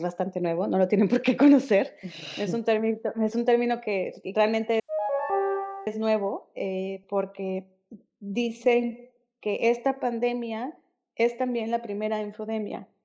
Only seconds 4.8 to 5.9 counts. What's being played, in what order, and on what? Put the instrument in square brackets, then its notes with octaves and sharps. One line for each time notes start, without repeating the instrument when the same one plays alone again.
[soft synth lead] D#5
G#5
C#5
A5
G4